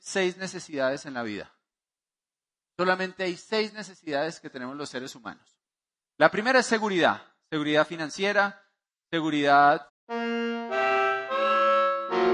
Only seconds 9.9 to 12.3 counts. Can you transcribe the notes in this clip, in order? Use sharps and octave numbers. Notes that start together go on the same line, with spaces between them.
A#3
G4 E5
C#5 E6
F3 F#3 A#3